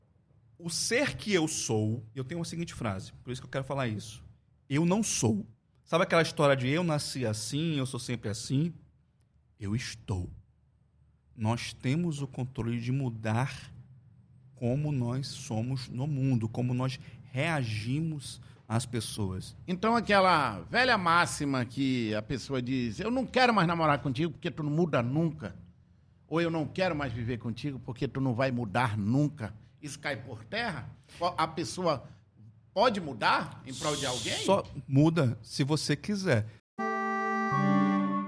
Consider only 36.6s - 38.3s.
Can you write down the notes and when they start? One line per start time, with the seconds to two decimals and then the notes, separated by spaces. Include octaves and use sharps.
36.79 A3 G4
37.51 C#3 G3 D4 C#6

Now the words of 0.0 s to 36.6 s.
o ser que eu sou, eu tenho a seguinte frase, por isso que eu quero falar isso. Eu não sou. Sabe aquela história de eu nasci assim, eu sou sempre assim? Eu estou. Nós temos o controle de mudar como nós somos no mundo, como nós reagimos às pessoas. Então aquela velha máxima que a pessoa diz, eu não quero mais namorar contigo porque tu não muda nunca. Ou eu não quero mais viver contigo porque tu não vai mudar nunca. Isso cai por terra? A pessoa pode mudar em prol de alguém? Só muda se você quiser.